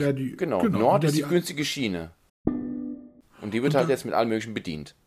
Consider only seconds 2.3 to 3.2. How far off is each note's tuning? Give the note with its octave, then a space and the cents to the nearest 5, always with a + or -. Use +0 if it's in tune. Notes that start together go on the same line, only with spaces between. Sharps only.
B3 +0 D4 +15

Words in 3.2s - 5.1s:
Und die wird halt da- jetzt mit allem möglichen bedient.